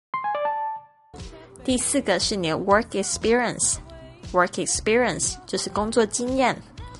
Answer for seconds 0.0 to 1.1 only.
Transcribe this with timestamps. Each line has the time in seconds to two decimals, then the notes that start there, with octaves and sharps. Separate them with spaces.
0.14 C6
0.24 G#5
0.35 D5
0.45 A5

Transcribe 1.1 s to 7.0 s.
第四个是你的 work experience，work experience 就是工作经验，